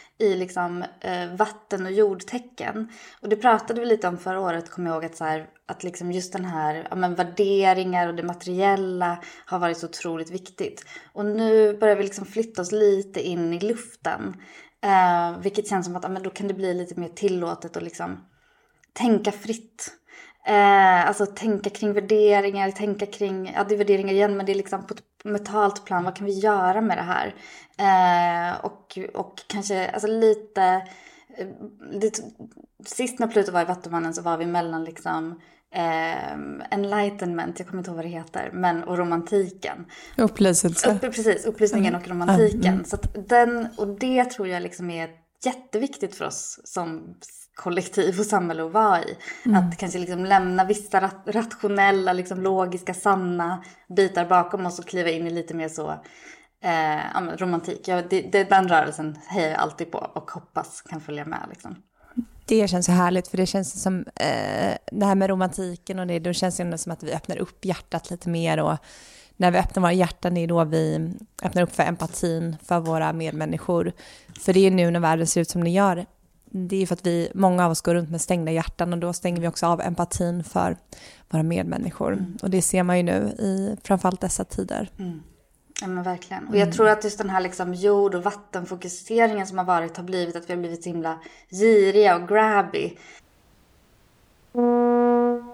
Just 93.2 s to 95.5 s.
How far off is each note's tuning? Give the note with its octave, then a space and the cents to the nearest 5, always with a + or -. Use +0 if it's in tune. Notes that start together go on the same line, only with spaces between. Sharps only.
B3 -45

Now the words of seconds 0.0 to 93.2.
i liksom eh, vatten och jordtecken. Och det pratade vi lite om förra året, kommer jag ihåg, att, så här, att liksom just den här ja, men värderingar och det materiella har varit så otroligt viktigt. Och nu börjar vi liksom flytta oss lite in i luften. Eh, vilket känns som att ja, men då kan det bli lite mer tillåtet och liksom tänka fritt. Eh, alltså tänka kring värderingar, tänka kring, ja det är värderingar igen men det är liksom på ett mentalt plan, vad kan vi göra med det här? Eh, och, och kanske alltså lite, eh, sist när Pluto var i Vattumannen så var vi mellan liksom eh, enlightenment, jag kommer inte ihåg vad det heter, men och romantiken. Upplyselse. Upp, precis, upplysningen och romantiken. Mm. Så den, och det tror jag liksom är jätteviktigt för oss som kollektiv och samhälle att vara i. Mm. Att kanske liksom lämna vissa rationella, liksom logiska, sanna bitar bakom oss och kliva in i lite mer så eh, romantik. Ja, det, det, den rörelsen hejar jag alltid på och hoppas kan följa med. Liksom. Det känns så härligt, för det känns som eh, det här med romantiken och det, då känns det som att vi öppnar upp hjärtat lite mer och när vi öppnar våra hjärtan är då vi öppnar upp för empatin för våra medmänniskor. För det är nu när världen ser ut som den gör det är för att vi, många av oss går runt med stängda hjärtan och då stänger vi också av empatin för våra medmänniskor. Mm. Och det ser man ju nu i framförallt dessa tider. Mm. Ja men verkligen. Och jag mm. tror att just den här liksom jord och vattenfokuseringen som har varit har blivit att vi har blivit så himla giriga och grabby.